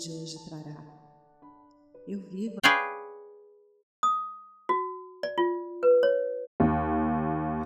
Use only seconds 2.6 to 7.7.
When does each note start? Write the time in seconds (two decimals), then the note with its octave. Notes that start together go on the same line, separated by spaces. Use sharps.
2.63 G#4 B4 C#5 D5 F5 G5
4.03 D#6
4.69 F#4
5.23 D5
5.38 F4
5.83 B4
6.03 C#5
6.60 D#2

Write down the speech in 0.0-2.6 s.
de hoje trará. Eu vivo